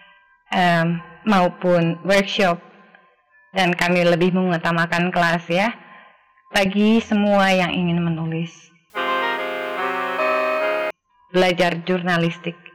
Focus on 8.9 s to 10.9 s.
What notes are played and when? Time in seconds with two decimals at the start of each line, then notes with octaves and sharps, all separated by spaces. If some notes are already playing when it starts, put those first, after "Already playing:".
8.95 C3 F3 G#3
9.08 C5
9.22 A#4
9.35 C3 F3 G#3
9.77 C3 F#3
10.17 C3 F#3 D#4
10.59 C#3 F3 G#3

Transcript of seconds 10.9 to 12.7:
belajar jurnalistik